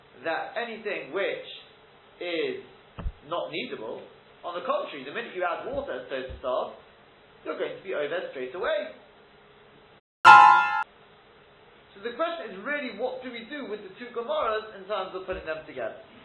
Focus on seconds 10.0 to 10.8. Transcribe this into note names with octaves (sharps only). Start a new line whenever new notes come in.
G#5 A5 B5 C6 E6 F6